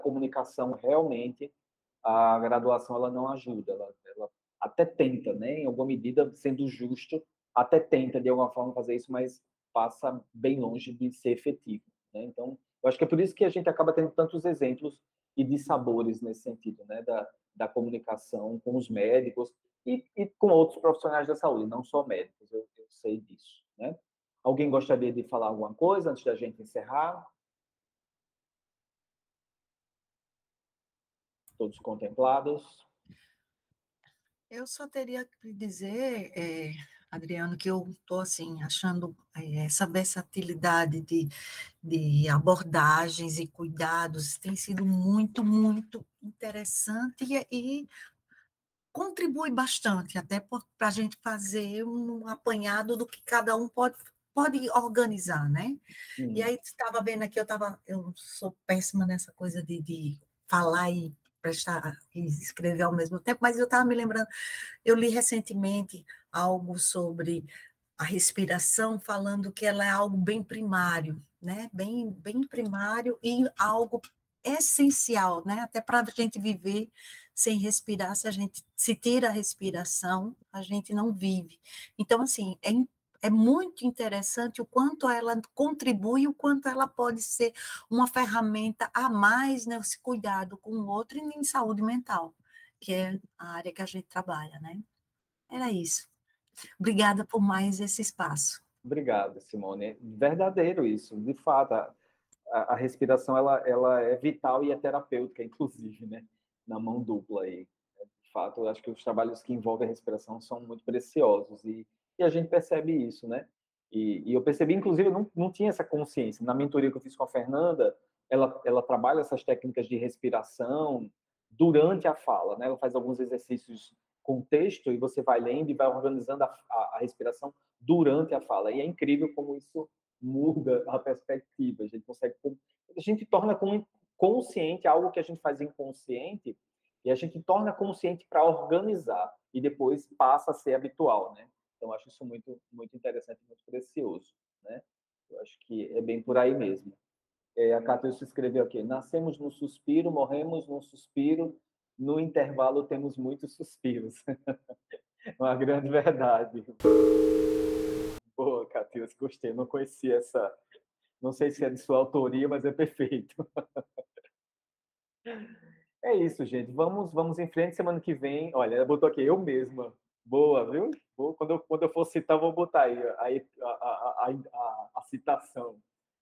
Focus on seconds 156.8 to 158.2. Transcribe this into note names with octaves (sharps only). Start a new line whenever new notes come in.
D#4 G#4 A4 B4